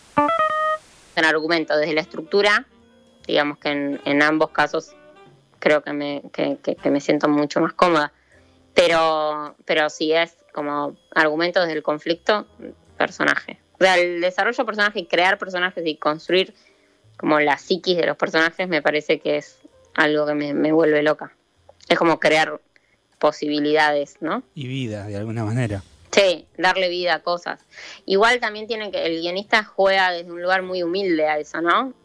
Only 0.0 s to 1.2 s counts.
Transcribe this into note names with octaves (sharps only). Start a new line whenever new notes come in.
D4
E5
D#5
D#5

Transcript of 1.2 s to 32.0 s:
en argumento desde la estructura, digamos que en, ambos casos creo que me, que, me siento mucho más cómoda. Pero, pero si es como argumento desde el conflicto, personaje. O sea, el desarrollo de personajes y crear personajes y construir como la psiquis de los personajes me parece que es algo que me, me vuelve loca. Es como crear posibilidades, ¿no? Y vida, de alguna manera. Sí, darle vida a cosas. Igual también tiene que, el guionista juega desde un lugar muy humilde a eso, ¿no?